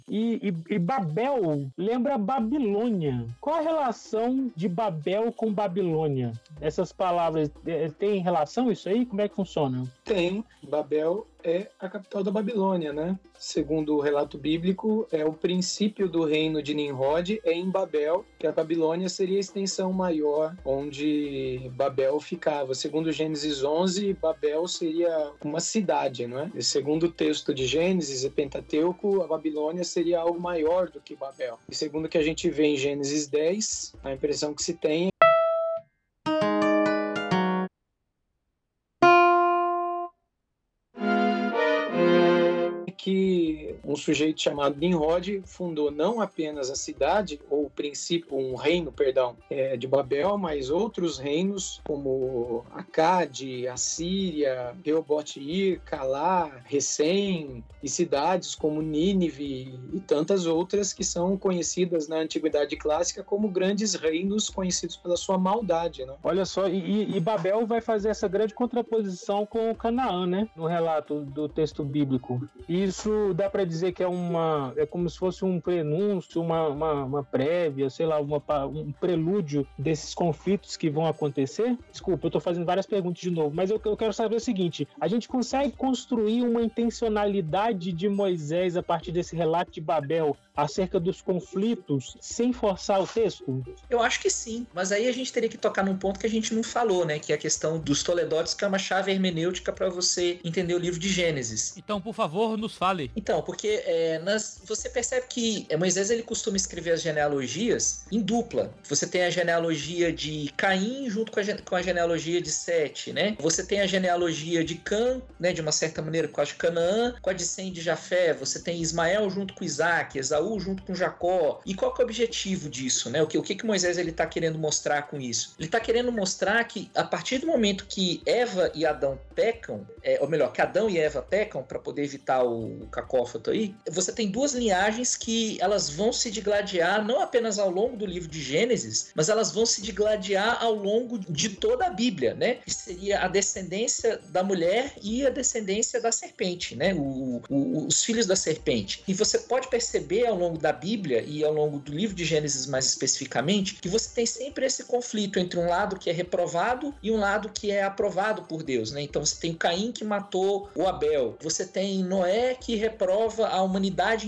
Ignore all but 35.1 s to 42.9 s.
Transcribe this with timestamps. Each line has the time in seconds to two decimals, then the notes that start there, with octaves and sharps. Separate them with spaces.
35.22 E5
36.26 D#4
36.41 G#3
36.62 D5
36.86 B4
37.16 F5
37.31 F#3
39.02 F4
40.98 G#3 B3 F4 F5
41.54 D4 A#4 B4 D5 D#5
41.91 F3 G#3 B3 F4 C5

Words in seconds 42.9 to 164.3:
é que um sujeito chamado Nimrod fundou não apenas a cidade ou o princípio, um reino, perdão, é, de Babel, mas outros reinos como Acade, Assíria, Reobote-ir, Calá, Recém e cidades como Nínive e tantas outras que são conhecidas na Antiguidade Clássica como grandes reinos conhecidos pela sua maldade. Né? Olha só, e, e Babel vai fazer essa grande contraposição com Canaã, né? No relato do texto bíblico. Isso dá para dizer que é uma é como se fosse um prenúncio, uma, uma, uma prévia, sei lá, uma, um prelúdio desses conflitos que vão acontecer? Desculpa, eu estou fazendo várias perguntas de novo, mas eu, eu quero saber o seguinte: a gente consegue construir uma intencionalidade de Moisés a partir desse relato de Babel acerca dos conflitos sem forçar o texto? Eu acho que sim, mas aí a gente teria que tocar num ponto que a gente não falou, né? Que é a questão dos Toledotes, que é uma chave hermenêutica para você entender o livro de Gênesis. Então, por favor, nos fale. Então, porque é, nas, você percebe que é, Moisés ele costuma escrever as genealogias em dupla. Você tem a genealogia de Caim junto com a, com a genealogia de Sete, né? Você tem a genealogia de Cã, né? De uma certa maneira, com a de Canaã, com a de Sem de Jafé. Você tem Ismael junto com Isaac, Esaú junto com Jacó. E qual que é o objetivo disso, né? O que, o que, que Moisés ele está querendo mostrar com isso? Ele está querendo mostrar que a partir do momento que Eva e Adão pecam, é, ou melhor, que Adão e Eva pecam para poder evitar o, o cacófato aí, você tem duas linhagens que elas vão se digladiar não apenas ao longo do livro de Gênesis, mas elas vão se digladiar ao longo de toda a Bíblia, né? Que seria a descendência da mulher e a descendência da serpente, né? O, o, os filhos da serpente. E você pode perceber ao longo da Bíblia e ao longo do livro de Gênesis mais especificamente que você tem sempre esse conflito entre um lado que é reprovado e um lado que é aprovado por Deus, né? Então você tem Caim que matou o Abel, você tem Noé que reprova a humanidade